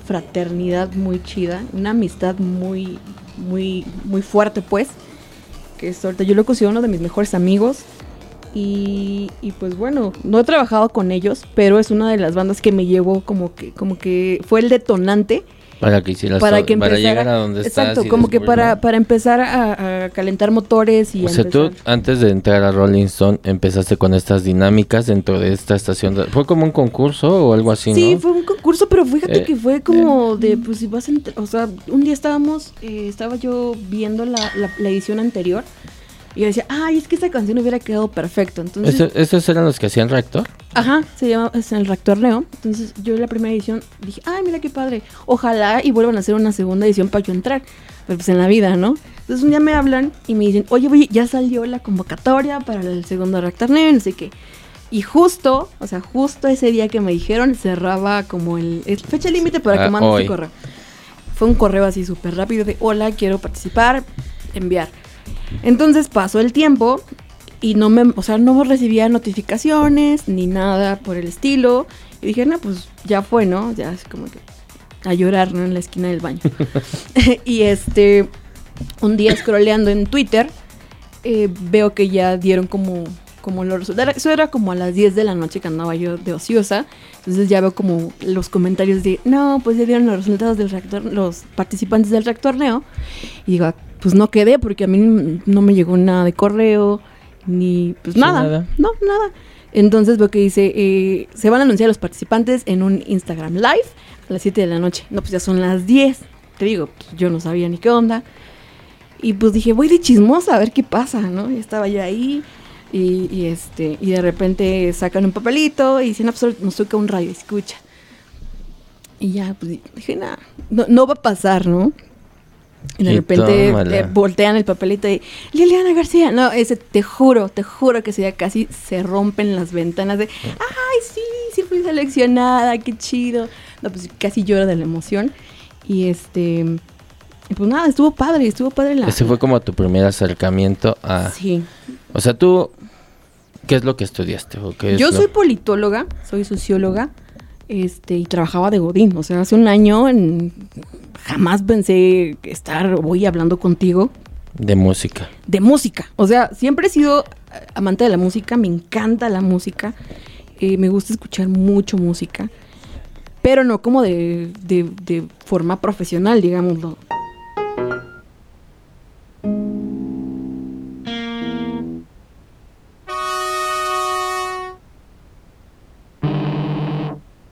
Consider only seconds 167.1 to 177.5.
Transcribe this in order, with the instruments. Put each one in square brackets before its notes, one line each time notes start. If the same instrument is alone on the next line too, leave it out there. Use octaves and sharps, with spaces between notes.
[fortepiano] A#5
G#4
B2
F6
[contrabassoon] C2 [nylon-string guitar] G#3
[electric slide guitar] A#3
[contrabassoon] E2
[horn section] F#4 [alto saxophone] D#5
[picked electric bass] D3 D#3 G3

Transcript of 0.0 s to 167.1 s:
fraternidad muy chida, una amistad muy, muy, muy fuerte, pues. Que ahorita yo lo considero uno de mis mejores amigos. Y, y, pues bueno, no he trabajado con ellos, pero es una de las bandas que me llevó como que, como que fue el detonante para que hicieras para, que para llegar a donde exacto, como que para, para empezar a, a, calentar motores y o sea tú antes de entrar a Rolling Stone empezaste con estas dinámicas dentro de esta estación de, fue como un concurso o algo así sí ¿no? fue un concurso pero fíjate eh, que fue como eh. de pues si vas a o sea un día estábamos eh, estaba yo viendo la, la, la edición anterior y yo decía, ay, es que esa canción hubiera quedado perfecto. Entonces, ¿Esos, ¿Esos eran los que hacían reactor? Ajá, se llama es el reactor Neo. Entonces yo en la primera edición dije, ay, mira qué padre. Ojalá y vuelvan a hacer una segunda edición para yo entrar. Pero pues en la vida, ¿no? Entonces un día me hablan y me dicen, oye, oye, ya salió la convocatoria para el segundo reactor Neo, no sé qué. Y justo, o sea, justo ese día que me dijeron, cerraba como el, el fecha límite para que Ah, mandes tu correo. Fue un correo así súper rápido de, hola, quiero participar, enviar. Entonces pasó el tiempo y no me, o sea, no recibía notificaciones ni nada por el estilo. Y dije, no, pues ya fue, ¿no? Ya es como que a llorar, ¿no? En la esquina del baño. y este, un día scrolleando en Twitter, eh, veo que ya dieron como, como los resultados. Eso era como a las 10 de la noche que andaba yo de ociosa. Entonces ya veo como los comentarios de, no, pues ya dieron los resultados del reactor, los participantes del reactor Neo. Y digo, pues no quedé porque a mí no me llegó nada de correo, ni pues Sí, nada. nada. No, nada. Entonces veo que dice, eh, se van a anunciar los participantes en un Instagram Live a las 7 de la noche. No, pues ya son las 10. Te digo, pues, yo no sabía ni qué onda. Y pues dije, voy de chismosa a ver qué pasa, ¿no? Y estaba yo ahí y, y este y de repente sacan un papelito y dicen, no, pues nos toca un radio, escucha. Y ya, pues dije, nada, no, no va a pasar, ¿no? Y de Y repente eh, voltean el papelito y Liliana García. No, ese te juro, te juro que ese día casi se rompen las ventanas de ay sí, sí fui seleccionada, qué chido. No, pues casi lloro de la emoción. Y este pues nada, estuvo padre, estuvo padre la. Ese fue como tu primer acercamiento a... Sí. O sea, tú, ¿qué es lo que estudiaste? ¿O qué es Yo lo- soy politóloga, soy socióloga. Este, y trabajaba de Godín. O sea, hace un año en- jamás pensé estar hoy hablando contigo De música. de música. O sea, siempre he sido eh, amante de la música, me encanta la música, eh, me gusta escuchar mucho música, pero no como de, de- de forma profesional, digámoslo